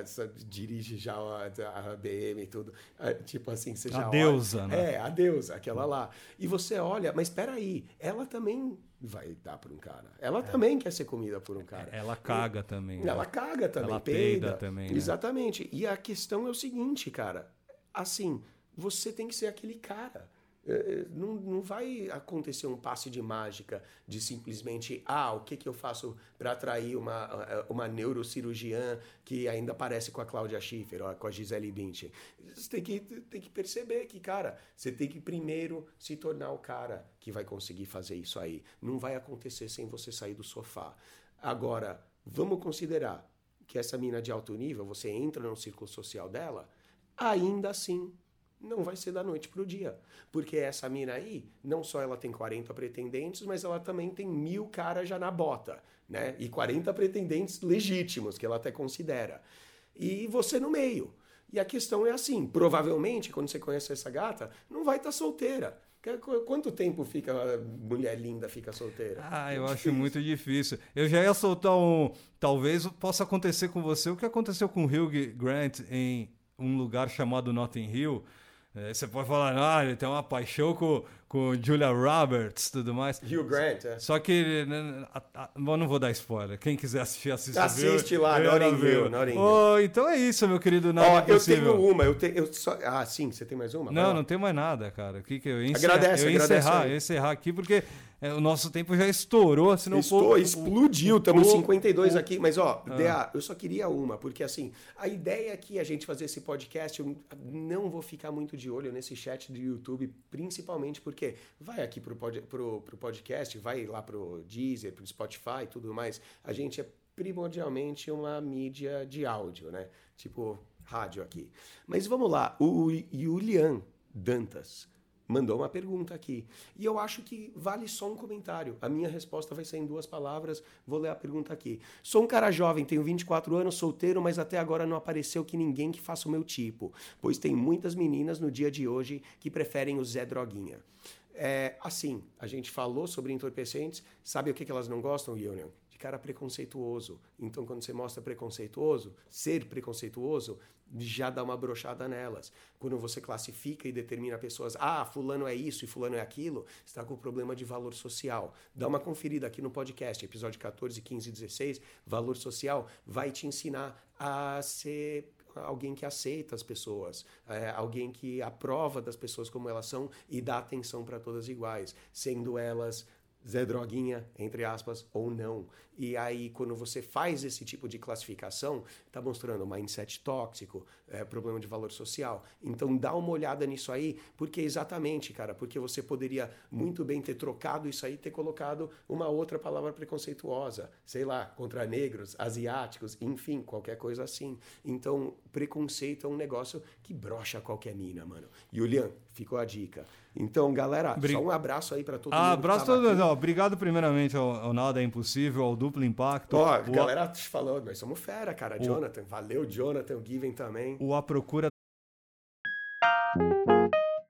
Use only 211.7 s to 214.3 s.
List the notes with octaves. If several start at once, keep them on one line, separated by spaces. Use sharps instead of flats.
G#6
F5 A#5 D6 D#6 F6 G6
F2 G#4
G4
F#2 F#3 A#3 F4 G#4
D#5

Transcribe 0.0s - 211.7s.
já dirige já a, a BM e tudo. É, tipo assim, você já. A deusa, né? É, a deusa, aquela lá. E você olha, mas espera aí, ela também vai dar para um cara. Ela é. também quer ser comida por um cara. Ela caga e, também. Né? Ela caga também, ela peida, peida também. Né? Exatamente. E a questão é o seguinte, cara. Assim, você tem que ser aquele cara é, é, não, não vai acontecer um passe de mágica de simplesmente, ah, o que, que eu faço para atrair uma, é, uma neurocirurgiã que ainda parece com a Cláudia Schiffer ou com a Gisele Bündchen. Você tem que, tem que perceber que, cara, você tem que primeiro se tornar o cara que vai conseguir fazer isso aí. Não vai acontecer sem você sair do sofá. Agora, vamos considerar que essa mina de alto nível, você entra no círculo social dela, ainda assim não vai ser da noite para o dia. Porque essa mina aí, não só ela tem 40 pretendentes, mas ela também tem mil caras já na bota, né? E 40 pretendentes legítimos, que ela até considera. E você no meio. E a questão é assim: provavelmente, quando você conhece essa gata, não vai estar tá solteira. Quanto tempo fica a mulher linda fica solteira? Ah, eu acho muito difícil. Eu já ia soltar um. Talvez possa acontecer com você o que aconteceu com Hugh Grant em um lugar chamado Notting Hill você pode falar, ah, ele tem uma paixão com, com Julia Roberts e tudo mais. Hugh Grant, é. Só que, né, a, a, não vou dar spoiler. Quem quiser assistir, assiste. Assiste lá, Notting Hill. Notting oh, então é isso, meu querido. Nada oh, eu tenho uma. Eu te, eu só, ah, sim, você tem mais uma? Não, não tem mais nada, cara. O que, que eu encerrar, agradece, eu encerrar, eu encerrar aqui, porque é, o nosso tempo já estourou, se não Estou, for, explodiu, estamos 52 o, aqui, mas ó, ah. DA, eu só queria uma, porque assim, a ideia aqui é a gente fazer esse podcast, eu não vou ficar muito de olho nesse chat do YouTube, principalmente porque vai aqui pro, pod, pro, pro podcast, vai lá pro Deezer, pro Spotify e tudo mais, a gente é primordialmente uma mídia de áudio, né? Tipo rádio aqui. Mas vamos lá, o Julian Dantas mandou uma pergunta aqui. E eu acho que vale só um comentário. A minha resposta vai ser em duas palavras. Vou ler a pergunta aqui. Sou um cara jovem, tenho 24 anos, solteiro, mas até agora não apareceu que ninguém que faça o meu tipo, pois tem muitas meninas no dia de hoje que preferem o Zé Droguinha. É, assim, a gente falou sobre entorpecentes, sabe o que, que elas não gostam, Union? Cara preconceituoso. Então, quando você mostra preconceituoso, ser preconceituoso já dá uma brochada nelas. Quando você classifica e determina pessoas, ah, fulano é isso e fulano é aquilo, está com problema de valor social. Dá uma conferida aqui no podcast, episódio 14, 15 e 16, valor social vai te ensinar a ser alguém que aceita as pessoas, é, alguém que aprova das pessoas como elas são e dá atenção para todas iguais, sendo elas Zé Droguinha, entre aspas, ou não. E aí, quando você faz esse tipo de classificação, está mostrando mindset tóxico, é, problema de valor social. Então, dá uma olhada nisso aí, porque exatamente, cara, porque você poderia muito bem ter trocado isso aí, ter colocado uma outra palavra preconceituosa, sei lá, contra negros, asiáticos, enfim, qualquer coisa assim. Então, preconceito é um negócio que brocha qualquer mina, mano. Julian, ficou a dica. Então, galera, Bri... só um abraço aí para todo ah, mundo. Abraço todo mundo. Obrigado primeiramente ao, ao, Nada é Impossível, ao Duplo Impacto. Ó, a galera te falou, nós somos fera, cara. O... Jonathan, valeu, Jonathan, o Given também. O A Procura